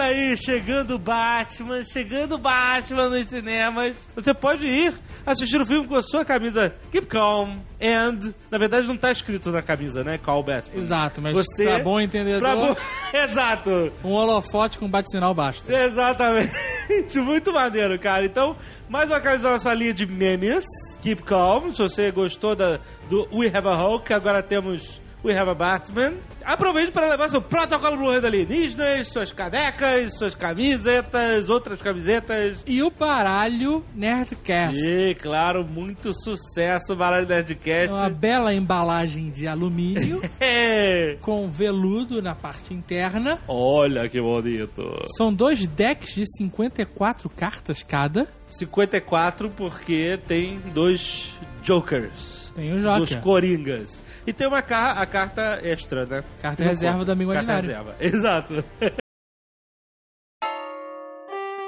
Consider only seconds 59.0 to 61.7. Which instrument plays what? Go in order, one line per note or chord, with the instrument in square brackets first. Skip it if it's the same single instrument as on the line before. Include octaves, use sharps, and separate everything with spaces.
[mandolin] D#4 F4 C#5 [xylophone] A5 E6
[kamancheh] G4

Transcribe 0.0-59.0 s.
aí, chegando Batman, chegando Batman nos cinemas. Você pode ir assistir o filme com a sua camisa Keep Calm and... Na verdade não tá escrito na camisa, né? Call Batman. Exato, mas Você- pra bom entendedor, Pra bom... Exato. um holofote com bate-sinal basta. Exatamente. Muito maneiro, cara. Então, mais uma camisa da nossa linha de memes. Keep calm. Se você gostou da, do We Have a Hulk, agora temos We Have a Batman. Aproveite para levar seu protocolo da alienígenas, suas canecas, suas camisetas, outras camisetas. E o baralho Nerdcast. E, claro, muito sucesso, Baralho É Nerdcast. uma bela embalagem de alumínio É. com veludo na parte interna. Olha que bonito. São dois decks de 54 cartas cada. 54 porque tem dois Jokers. Tem o dos Joker. Coringas. E tem uma ca a carta extra, né? Carta reserva conta. do Amigo Carta Ordinário. reserva. Exato.